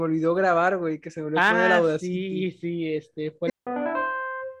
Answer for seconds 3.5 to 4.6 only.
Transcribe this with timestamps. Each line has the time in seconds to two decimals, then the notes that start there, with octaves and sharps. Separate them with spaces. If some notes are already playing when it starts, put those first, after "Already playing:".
3.67 B3
3.76 D4
3.86 E4
3.95 C5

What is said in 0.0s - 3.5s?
olvidó grabar, güey, que se me olvidó poner Ah, Audacity. sí, sí, este, fue